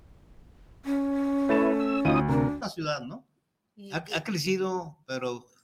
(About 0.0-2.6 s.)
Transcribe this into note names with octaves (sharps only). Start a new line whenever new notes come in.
C#4
A3 E4 B4 C#5 A6 E7
E6
D2 D#4 F4 D#6
C3 D4 A#4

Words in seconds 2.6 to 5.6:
la ciudad, ¿no? Ha, ha crecido, pero